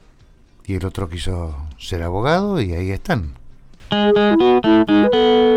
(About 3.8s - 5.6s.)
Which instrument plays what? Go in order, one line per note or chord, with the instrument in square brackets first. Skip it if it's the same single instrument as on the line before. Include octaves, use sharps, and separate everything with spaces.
[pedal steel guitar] G#3
[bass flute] G#4
[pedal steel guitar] G#3
[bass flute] E4
[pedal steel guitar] B3 [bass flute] F#4
[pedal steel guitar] A3 [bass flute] E4
[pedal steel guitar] G#3 [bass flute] D#4
[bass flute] B4
[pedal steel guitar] B3 [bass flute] A4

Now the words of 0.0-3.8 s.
y el otro quiso ser abogado y ahí están.